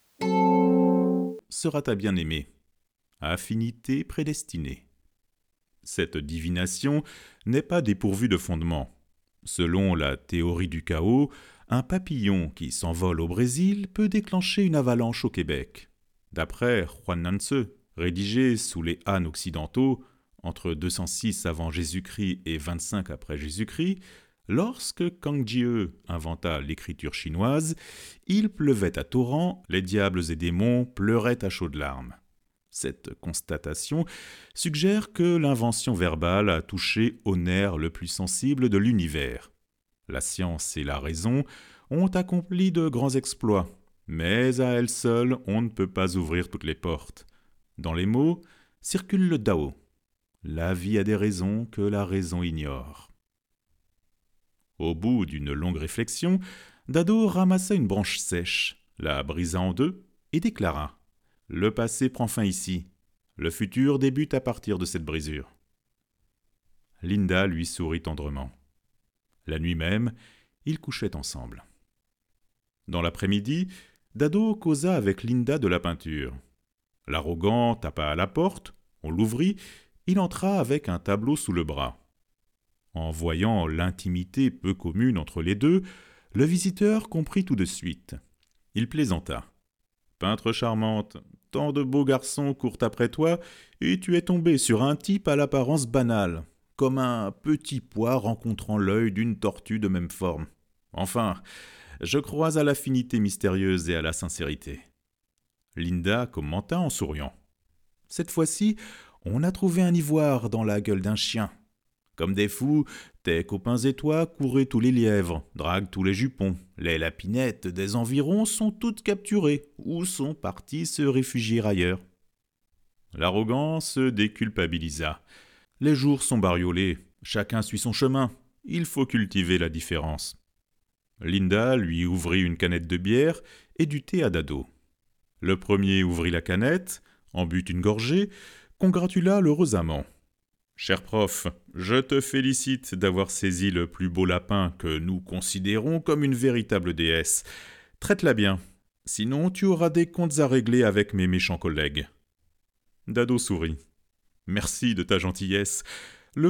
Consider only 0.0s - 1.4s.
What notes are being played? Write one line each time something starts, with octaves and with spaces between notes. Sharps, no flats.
F#3 C4 A4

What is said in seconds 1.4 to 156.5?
sera ta bien-aimée. Affinité prédestinée. Cette divination n'est pas dépourvue de fondement. Selon la théorie du chaos, un papillon qui s'envole au Brésil peut déclencher une avalanche au Québec. D'après Juan Nance, rédigé sous les Han occidentaux entre 206 avant Jésus-Christ et 25 après Jésus-Christ, Lorsque Kang Jie inventa l'écriture chinoise, il pleuvait à torrents, les diables et démons pleuraient à chaudes larmes. Cette constatation suggère que l'invention verbale a touché au nerf le plus sensible de l'univers. La science et la raison ont accompli de grands exploits, mais à elles seules on ne peut pas ouvrir toutes les portes. Dans les mots circule le Dao. La vie a des raisons que la raison ignore. Au bout d'une longue réflexion, Dado ramassa une branche sèche, la brisa en deux et déclara Le passé prend fin ici. Le futur débute à partir de cette brisure. Linda lui sourit tendrement. La nuit même, ils couchaient ensemble. Dans l'après-midi, Dado causa avec Linda de la peinture. L'arrogant tapa à la porte, on l'ouvrit, il entra avec un tableau sous le bras. En voyant l'intimité peu commune entre les deux, le visiteur comprit tout de suite. Il plaisanta. Peintre charmante, tant de beaux garçons courent après toi, et tu es tombé sur un type à l'apparence banale, comme un petit pois rencontrant l'œil d'une tortue de même forme. Enfin, je crois à l'affinité mystérieuse et à la sincérité. Linda commenta en souriant. Cette fois-ci, on a trouvé un ivoire dans la gueule d'un chien. Comme des fous, tes copains et toi courez tous les lièvres, draguent tous les jupons. Les lapinettes des environs sont toutes capturées ou sont parties se réfugier ailleurs. L'arrogance déculpabilisa. Les jours sont bariolés, chacun suit son chemin. Il faut cultiver la différence. Linda lui ouvrit une canette de bière et du thé à dado. Le premier ouvrit la canette, en but une gorgée, congratula l'heureux amant. Cher prof, je te félicite d'avoir saisi le plus beau lapin que nous considérons comme une véritable déesse. Traite-la bien, sinon tu auras des comptes à régler avec mes méchants collègues. Dado sourit. Merci de ta gentillesse. Le